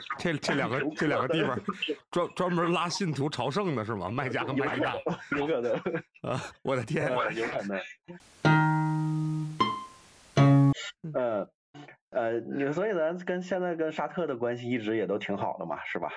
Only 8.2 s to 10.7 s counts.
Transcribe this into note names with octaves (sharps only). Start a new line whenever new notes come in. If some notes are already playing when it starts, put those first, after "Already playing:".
D#3
C6
C#3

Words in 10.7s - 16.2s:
嗯，呃，你所以咱跟现在跟沙特的关系一直也都挺好的嘛，是吧？